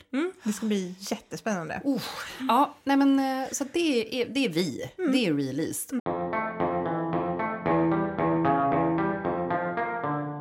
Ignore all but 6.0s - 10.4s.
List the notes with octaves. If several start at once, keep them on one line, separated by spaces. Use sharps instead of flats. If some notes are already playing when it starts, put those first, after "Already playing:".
F2
A3
F2
E3
F2
A3
E2
G3
E2
C#3
E2
G3
F2
F3
A#3
D3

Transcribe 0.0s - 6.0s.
Mm, det ska bli jättespännande. Oh, ja, nej men eh, så det är, det är vi. Det är released.